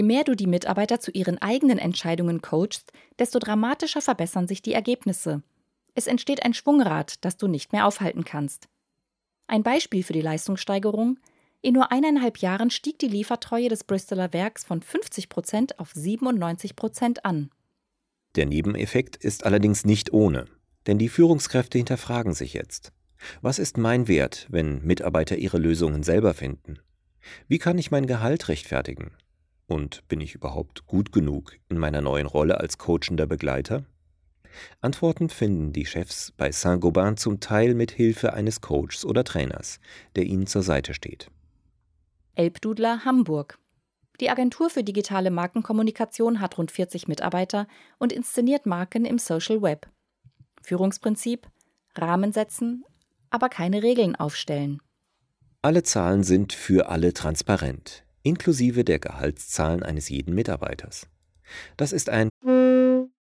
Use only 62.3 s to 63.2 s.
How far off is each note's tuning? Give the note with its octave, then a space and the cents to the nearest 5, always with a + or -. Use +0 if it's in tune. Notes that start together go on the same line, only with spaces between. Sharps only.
C4 -40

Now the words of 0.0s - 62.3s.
mehr du die Mitarbeiter zu ihren eigenen Entscheidungen coachst, desto dramatischer verbessern sich die Ergebnisse. Es entsteht ein Schwungrad, das du nicht mehr aufhalten kannst. Ein Beispiel für die Leistungssteigerung. In nur eineinhalb Jahren stieg die Liefertreue des Bristoler Werks von 50 Prozent auf 97 Prozent an. Der Nebeneffekt ist allerdings nicht ohne, denn die Führungskräfte hinterfragen sich jetzt. Was ist mein Wert, wenn Mitarbeiter ihre Lösungen selber finden? Wie kann ich mein Gehalt rechtfertigen? Und bin ich überhaupt gut genug in meiner neuen Rolle als coachender Begleiter? Antworten finden die Chefs bei Saint-Gobain zum Teil mit Hilfe eines Coaches oder Trainers, der ihnen zur Seite steht. Elbdudler Hamburg die Agentur für digitale Markenkommunikation hat rund 40 Mitarbeiter und inszeniert Marken im Social Web. Führungsprinzip Rahmen setzen, aber keine Regeln aufstellen. Alle Zahlen sind für alle transparent, inklusive der Gehaltszahlen eines jeden Mitarbeiters. Das ist ein